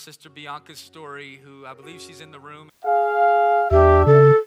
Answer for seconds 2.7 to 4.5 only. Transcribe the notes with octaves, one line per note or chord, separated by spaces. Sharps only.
G#4 F5
E2 D4 G4 E5
C#3 A4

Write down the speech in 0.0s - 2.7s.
sister Bianca's story, who I believe she's in the room.